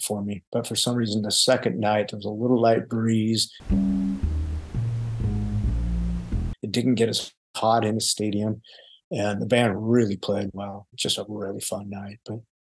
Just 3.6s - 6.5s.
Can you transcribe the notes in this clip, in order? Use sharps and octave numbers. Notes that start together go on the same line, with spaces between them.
G3 C#4
D#2
A#2
A1 G#2
A#1 F3
E1 E2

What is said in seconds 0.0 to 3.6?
for me. But for some reason, the second night there was a little light breeze.